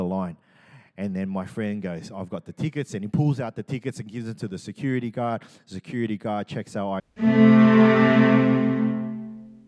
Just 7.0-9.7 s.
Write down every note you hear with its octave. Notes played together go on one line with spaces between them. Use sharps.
C3 A3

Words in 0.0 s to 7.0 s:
line. And then my friend goes, I've got the tickets. And he pulls out the tickets and gives it to the security guard. Security guard checks our